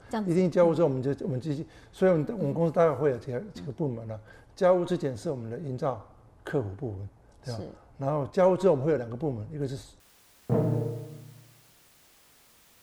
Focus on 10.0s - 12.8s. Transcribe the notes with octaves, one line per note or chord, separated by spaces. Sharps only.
A#2 D3 D#3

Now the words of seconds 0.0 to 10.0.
这样一定交屋之后，我们就我们基金，所以我们我们公司大概会有几个几个部门呢？交屋之前是我们的营造客服部门，对吧？然后加入之后，我们会有两个部门，一个是